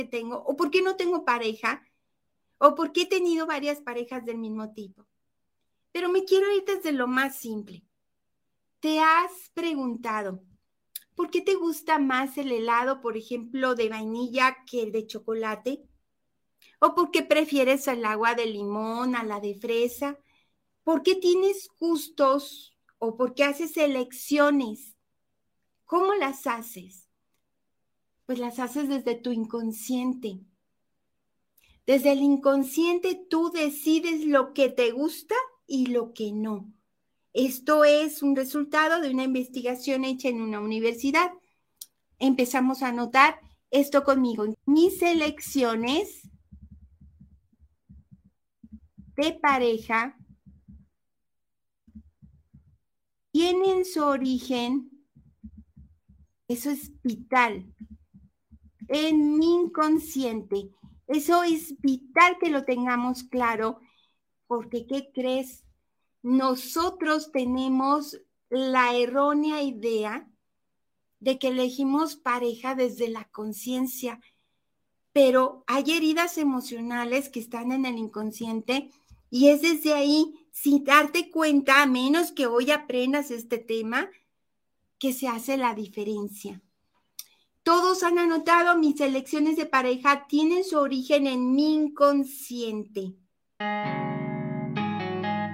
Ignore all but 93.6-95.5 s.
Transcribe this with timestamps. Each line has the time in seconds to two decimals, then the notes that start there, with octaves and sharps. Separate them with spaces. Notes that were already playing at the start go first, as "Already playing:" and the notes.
Already playing: G#3 G#4
93.83 D#2 C#3 F#3
94.77 G#2 E3 G#3 G#4
95.00 F#3 F#4
95.23 G#3 G#4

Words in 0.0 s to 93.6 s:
que tengo o por qué no tengo pareja o por qué he tenido varias parejas del mismo tipo. Pero me quiero ir desde lo más simple. ¿Te has preguntado por qué te gusta más el helado, por ejemplo, de vainilla que el de chocolate? ¿O por qué prefieres el agua de limón a la de fresa? ¿Por qué tienes gustos o por qué haces elecciones? ¿Cómo las haces? Pues las haces desde tu inconsciente. Desde el inconsciente tú decides lo que te gusta y lo que no. Esto es un resultado de una investigación hecha en una universidad. Empezamos a notar esto conmigo. Mis elecciones de pareja tienen su origen, eso es vital, en mi inconsciente. Eso es vital que lo tengamos claro, porque ¿qué crees? Nosotros tenemos la errónea idea de que elegimos pareja desde la conciencia, pero hay heridas emocionales que están en el inconsciente y es desde ahí, sin darte cuenta, a menos que hoy aprendas este tema, que se hace la diferencia. Todos han anotado mis elecciones de pareja tienen su origen en mi inconsciente.